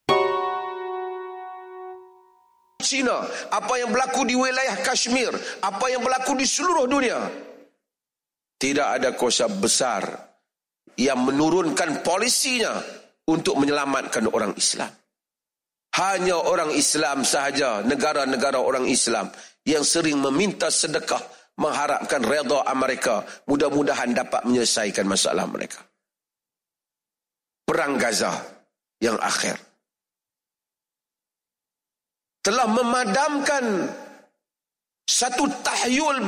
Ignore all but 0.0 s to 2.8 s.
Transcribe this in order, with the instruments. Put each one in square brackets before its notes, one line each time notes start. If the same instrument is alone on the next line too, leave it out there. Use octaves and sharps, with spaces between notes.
[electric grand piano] F#4 [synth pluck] G4 C#5 D#5 [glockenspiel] A#5 B5 [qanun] C#6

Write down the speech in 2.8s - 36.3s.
China apa yang berlaku di wilayah Kashmir apa yang berlaku di seluruh dunia. Tidak ada kuasa besar yang menurunkan polisinya untuk menyelamatkan orang Islam. Hanya orang Islam sahaja negara-negara orang Islam yang sering meminta sedekah mengharapkan redha Amerika mudah-mudahan dapat menyelesaikan masalah mereka. Perang Gaza yang akhir telah memadamkan satu tahyul